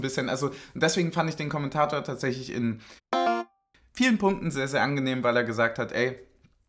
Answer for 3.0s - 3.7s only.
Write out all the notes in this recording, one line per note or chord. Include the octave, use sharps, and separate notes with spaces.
C4 F4
A#3